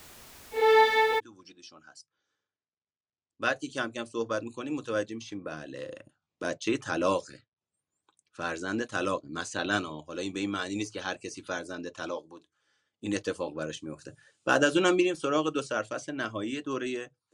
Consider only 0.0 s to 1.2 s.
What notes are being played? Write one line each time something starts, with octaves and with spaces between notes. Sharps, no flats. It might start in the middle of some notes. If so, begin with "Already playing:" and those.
A4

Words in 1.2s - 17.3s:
تو وجودشون هست. بعد که کم کم صحبت می‌کنیم متوجه میشیم بله بچه طلاقه. فرزند طلاق مثلا ها. حالا این به این معنی نیست که هر کسی فرزند طلاق بود این اتفاق براش میفته بعد از اونم میریم سراغ دو سرفصل نهایی دوره